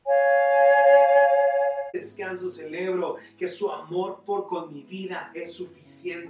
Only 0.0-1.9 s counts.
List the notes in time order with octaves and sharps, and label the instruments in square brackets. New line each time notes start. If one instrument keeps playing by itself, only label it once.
[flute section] C#5 F5 G#5